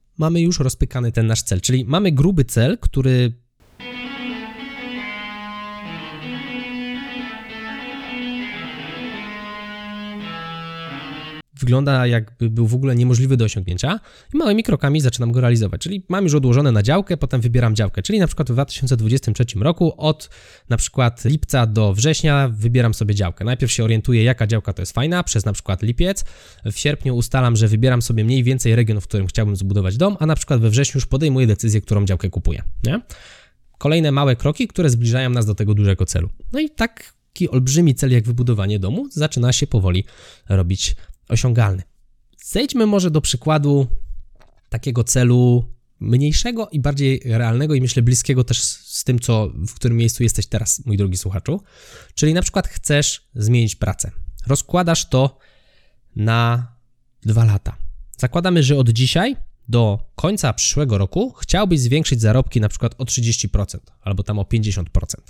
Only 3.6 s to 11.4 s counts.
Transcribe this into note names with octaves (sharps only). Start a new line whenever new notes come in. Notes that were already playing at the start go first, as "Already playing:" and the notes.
B3
B3
C#4
B3
A3
C#4
B3
G#3
E3
D#3
B3
C#4
B3
B3
C#4
B3
A3
A3
C#4
B3
C#4
A3
B3
B3
G#3
E3
D#3
C#3
E3
B3
A3
G#3
E3
C#3
D#3
D#3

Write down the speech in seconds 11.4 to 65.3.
wygląda jakby był w ogóle niemożliwy do osiągnięcia i małymi krokami zaczynam go realizować. Czyli mam już odłożone na działkę, potem wybieram działkę, czyli na przykład w 2023 roku od na przykład lipca do września wybieram sobie działkę. Najpierw się orientuję, jaka działka to jest fajna, przez na przykład lipiec. W sierpniu ustalam, że wybieram sobie mniej więcej region, w którym chciałbym zbudować dom, a na przykład we wrześniu już podejmuję decyzję, którą działkę kupuję. Nie? Kolejne małe kroki, które zbliżają nas do tego dużego celu. No i taki olbrzymi cel jak wybudowanie domu zaczyna się powoli robić osiągalny. Zejdźmy może do przykładu takiego celu mniejszego i bardziej realnego i myślę bliskiego też z tym, co, w którym miejscu jesteś teraz, mój drogi słuchaczu. Czyli na przykład chcesz zmienić pracę. Rozkładasz to na dwa lata. Zakładamy, że od dzisiaj do końca przyszłego roku chciałbyś zwiększyć zarobki na przykład o 30% albo tam o 50%